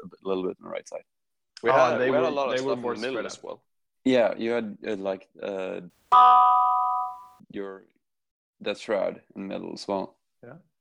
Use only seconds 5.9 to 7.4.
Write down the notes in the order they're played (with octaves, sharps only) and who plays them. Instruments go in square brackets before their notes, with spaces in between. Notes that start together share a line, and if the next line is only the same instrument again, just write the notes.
[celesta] F#5 B5 D6 D#6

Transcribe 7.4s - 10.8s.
your Death Shroud in the middle as well. Yeah,